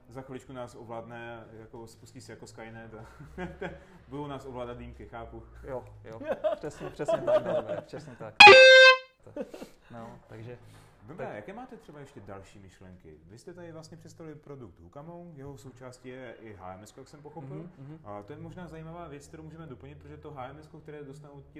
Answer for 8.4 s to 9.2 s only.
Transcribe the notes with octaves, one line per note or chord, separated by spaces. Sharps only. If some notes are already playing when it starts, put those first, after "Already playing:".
G#5
G4
C5